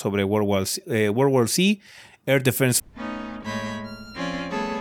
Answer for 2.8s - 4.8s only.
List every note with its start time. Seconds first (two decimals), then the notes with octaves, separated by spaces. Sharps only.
2.94 A3 B3 C#4 D#4
3.43 A2 G#3 A#3 C#5 B5 G6
3.85 F6
4.14 F3 C4 C#4 F4 D5
4.50 G3 A3 B3 G#4 A4 C#5